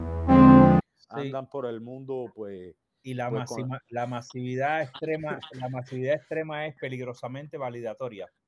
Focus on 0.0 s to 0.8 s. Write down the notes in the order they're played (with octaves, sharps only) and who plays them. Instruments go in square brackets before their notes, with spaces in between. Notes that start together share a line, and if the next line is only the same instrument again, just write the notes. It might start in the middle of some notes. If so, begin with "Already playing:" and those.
Already playing: [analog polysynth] E2
[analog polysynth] D3 F3 G#3 D4 [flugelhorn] C4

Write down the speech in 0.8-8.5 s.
andan por el mundo, pues. Y la, pues, la masividad extrema, la masividad extrema es peligrosamente validatoria,